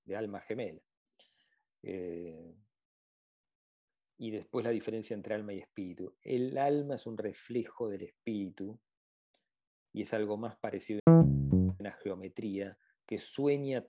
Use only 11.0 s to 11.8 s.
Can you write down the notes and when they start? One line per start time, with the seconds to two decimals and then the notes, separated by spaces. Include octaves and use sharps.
11.07 E3
11.21 C#2
11.52 F#2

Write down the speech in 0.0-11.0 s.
de alma gemela. Eh, y después la diferencia entre alma y espíritu. El alma es un reflejo del espíritu y es algo más parecido